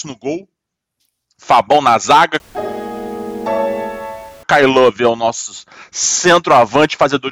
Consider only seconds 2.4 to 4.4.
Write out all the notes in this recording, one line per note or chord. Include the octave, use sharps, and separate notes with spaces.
A2 G#3 A#3 F#4 G#4 D#5
C#5 E5 A5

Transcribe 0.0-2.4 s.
no gol, Fabão na zaga,